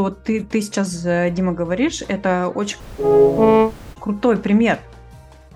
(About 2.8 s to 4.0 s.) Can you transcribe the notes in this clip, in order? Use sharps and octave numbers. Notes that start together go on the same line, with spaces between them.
C#3 E3 G#4
A3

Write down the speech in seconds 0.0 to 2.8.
вот ты, ты сейчас, э, Дима, говоришь, это очень